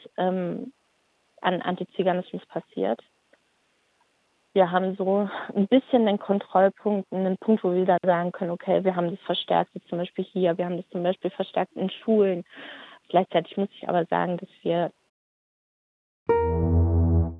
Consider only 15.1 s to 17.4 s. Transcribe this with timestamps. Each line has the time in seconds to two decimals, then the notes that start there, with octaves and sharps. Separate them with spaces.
16.29 E2 A#4
16.62 F2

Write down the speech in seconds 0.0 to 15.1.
ähm, an Antiziganismus passiert. Wir haben so ein bisschen den Kontrollpunkt, einen Punkt, wo wir da sagen können, okay, wir haben das verstärkt, zum Beispiel hier, wir haben das zum Beispiel verstärkt in Schulen. Gleichzeitig muss ich aber sagen, dass wir